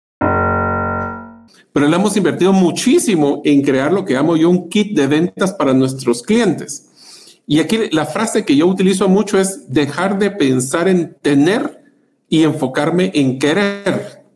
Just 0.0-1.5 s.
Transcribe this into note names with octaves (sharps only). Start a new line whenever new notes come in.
F#1